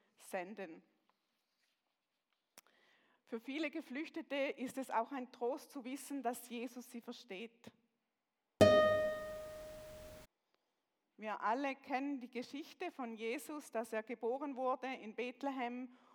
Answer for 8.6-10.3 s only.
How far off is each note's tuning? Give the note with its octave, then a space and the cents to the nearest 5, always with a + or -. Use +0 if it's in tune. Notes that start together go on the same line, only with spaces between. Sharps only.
D#5 -10